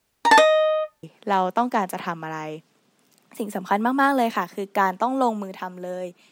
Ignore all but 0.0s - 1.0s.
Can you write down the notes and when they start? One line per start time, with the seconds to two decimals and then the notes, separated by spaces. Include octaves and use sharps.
0.25 A#5
0.31 A5
0.38 D#5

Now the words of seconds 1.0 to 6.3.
เราต้องการจะทำอะไรสิ่งสำคัญมาก ๆ เลยค่ะ คือการต้องลงมือทำเลย